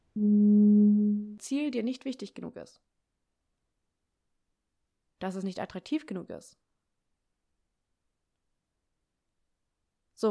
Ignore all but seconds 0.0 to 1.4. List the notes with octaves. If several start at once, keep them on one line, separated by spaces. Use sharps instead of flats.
G#3